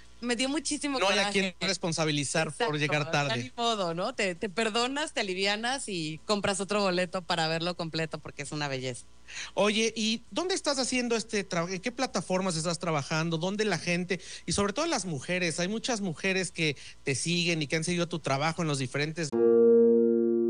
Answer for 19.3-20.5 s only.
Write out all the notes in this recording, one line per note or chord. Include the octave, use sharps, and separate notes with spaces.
A#2